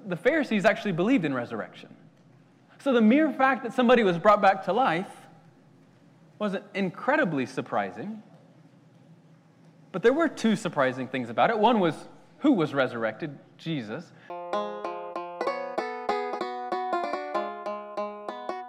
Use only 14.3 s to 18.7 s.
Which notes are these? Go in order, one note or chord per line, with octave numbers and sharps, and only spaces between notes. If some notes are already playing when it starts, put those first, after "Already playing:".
Already playing: F3
G#3
F3
F3
B4
B3 C#5
B3 A4
B3 G#4
G#4
B3 F#4
B3 F#4
F4
D4
F#4
G#3 F4
G#3
G#3
B3
F#4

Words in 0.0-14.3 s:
The Pharisees actually believed in resurrection. So the mere fact that somebody was brought back to life wasn't incredibly surprising. But there were two surprising things about it. One was who was resurrected? Jesus.